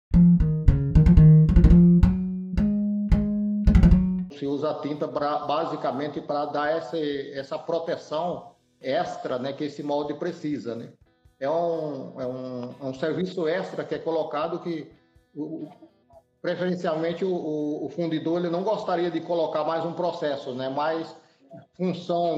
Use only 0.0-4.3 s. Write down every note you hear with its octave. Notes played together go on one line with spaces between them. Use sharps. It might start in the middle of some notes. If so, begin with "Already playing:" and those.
F3
D#3
C#3
D#3
F3
D#3
F#3
F3
D#3
F3
F#3
G#3
G#3
G#3
F#3
F3
F#3